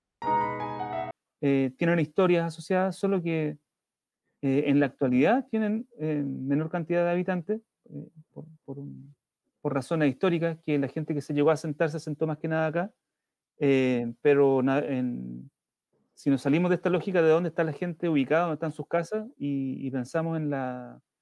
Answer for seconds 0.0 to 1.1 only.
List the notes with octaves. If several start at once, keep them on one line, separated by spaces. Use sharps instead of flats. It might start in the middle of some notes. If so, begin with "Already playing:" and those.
B2 G#3 B3 D#4 A#5
B5
G#5
F#5
E5